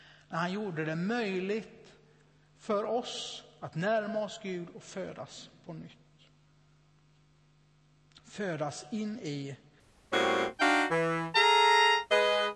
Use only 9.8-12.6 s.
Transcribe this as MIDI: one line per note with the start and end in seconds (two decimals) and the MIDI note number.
10.12 10.45 45
10.12 10.45 55
10.12 10.45 58
10.12 10.45 60
10.12 10.45 61
10.12 10.45 66
10.60 10.84 62
10.60 10.84 63
10.60 10.84 66
10.60 10.84 77
10.60 10.84 79
10.91 11.26 52
11.35 11.97 68
11.35 11.97 69
11.35 11.97 77
11.35 11.97 82
12.11 12.47 56
12.11 12.47 71
12.11 12.47 75